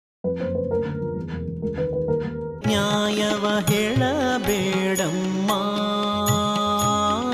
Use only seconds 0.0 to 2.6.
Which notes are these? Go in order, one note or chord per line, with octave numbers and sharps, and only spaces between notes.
F2 B4
F#1 C5
C#3 B4
D2 A#4
D3
F3
E2
E1
E1
C#2 A#4
D#3 B4
D#3 B4
D#2 A#4
D#2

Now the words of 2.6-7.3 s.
ನ್ಯಾಯವ ಹೇಳಬೇಡಮ್ಮ.